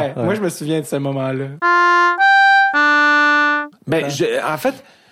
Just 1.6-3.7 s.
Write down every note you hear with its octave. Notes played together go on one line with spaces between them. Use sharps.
F4
G5
D4